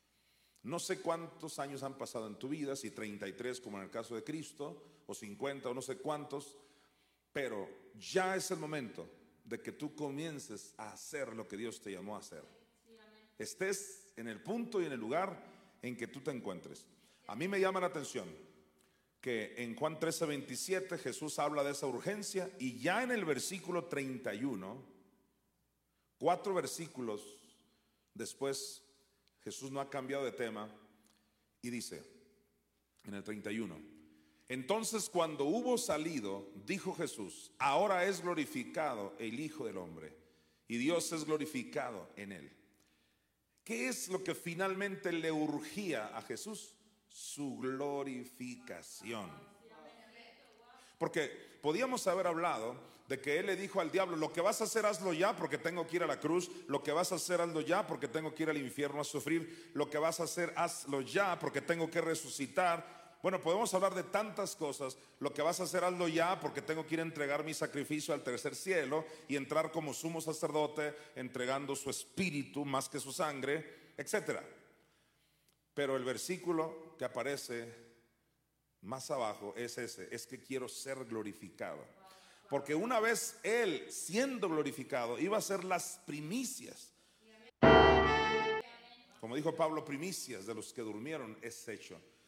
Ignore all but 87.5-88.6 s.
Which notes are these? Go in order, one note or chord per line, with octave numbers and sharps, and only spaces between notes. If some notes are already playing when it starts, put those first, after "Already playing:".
D2 D3 A3 E4 G4 A#4
A4